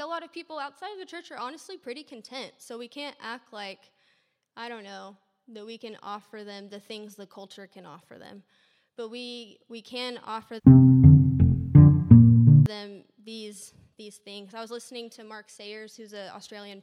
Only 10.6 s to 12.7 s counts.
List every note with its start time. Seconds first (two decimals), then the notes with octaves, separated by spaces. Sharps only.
10.67 F1 C3 C4
11.04 F2 D3
11.40 F1
11.75 F2 D3
12.10 F1 A#2 A#3
12.47 D3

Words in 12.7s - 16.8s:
them these, these things. I was listening to Mark Sayers, who's an Australian